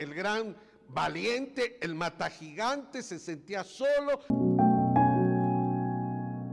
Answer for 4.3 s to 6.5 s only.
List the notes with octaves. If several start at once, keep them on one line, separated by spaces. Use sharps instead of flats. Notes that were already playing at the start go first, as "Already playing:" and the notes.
Already playing: B2 A3 C#4
F#3
A3 G5
B2
C#4 G#5
F#3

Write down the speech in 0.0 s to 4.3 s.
el gran valiente, el mata gigante, se sentía solo,